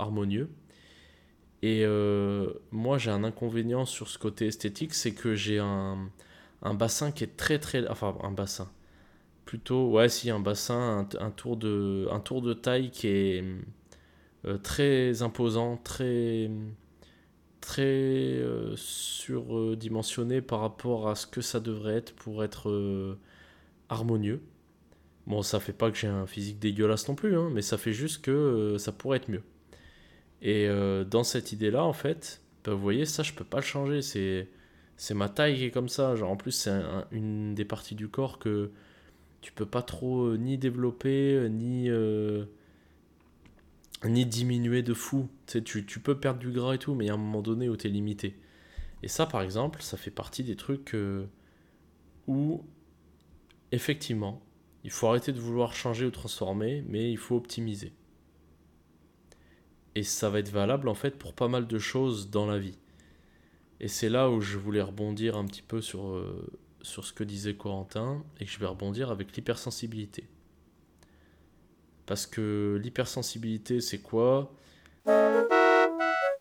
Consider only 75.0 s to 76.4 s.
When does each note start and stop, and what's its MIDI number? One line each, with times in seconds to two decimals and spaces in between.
75.07 75.40 57
75.07 75.40 61
75.07 75.28 75
75.33 75.49 70
75.51 76.10 64
75.51 75.84 66
75.51 75.84 70
75.51 75.84 76
76.00 76.27 76
76.00 76.27 78
76.22 76.33 73